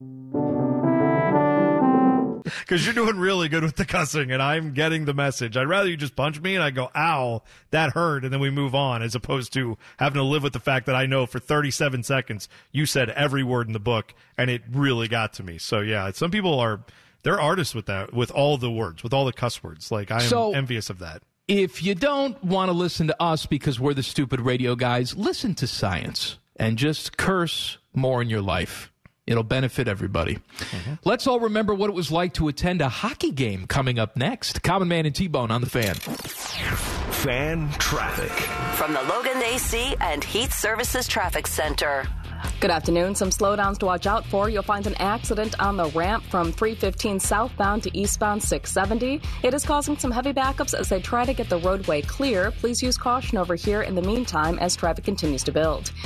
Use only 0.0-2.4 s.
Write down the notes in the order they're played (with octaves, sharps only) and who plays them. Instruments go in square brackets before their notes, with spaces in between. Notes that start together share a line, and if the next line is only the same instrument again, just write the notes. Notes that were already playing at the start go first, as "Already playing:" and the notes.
Already playing: [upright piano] C3
[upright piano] B2 D3 [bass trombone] D4
[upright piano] B2
C3
[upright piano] C3 E3 [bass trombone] E4
[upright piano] B2 D3
C3 E3
G3
[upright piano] D3 F#3 [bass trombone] D4
[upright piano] E3 G3
[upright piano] G3 B3 [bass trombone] C4
[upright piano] F#3 A3
G3 B3
F#3 A3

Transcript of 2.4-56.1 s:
Because you're doing really good with the cussing and I'm getting the message. I'd rather you just punch me and I go, ow, that hurt. And then we move on as opposed to having to live with the fact that I know for 37 seconds you said every word in the book and it really got to me. So, yeah, some people are. They're artists with that, with all the words, with all the cuss words. Like I am So- envious of that. If you don't want to listen to us because we're the stupid radio guys, listen to science and just curse more in your life. It'll benefit everybody. Mm-hmm. Let's all remember what it was like to attend a hockey game coming up next. Common Man and T Bone on the fan. Fan traffic. From the Logan AC and Heat Services Traffic Center. Good afternoon. Some slowdowns to watch out for. You'll find an accident on the ramp from 315 southbound to eastbound 670. It is causing some heavy backups as they try to get the roadway clear. Please use caution over here in the meantime as traffic continues to build.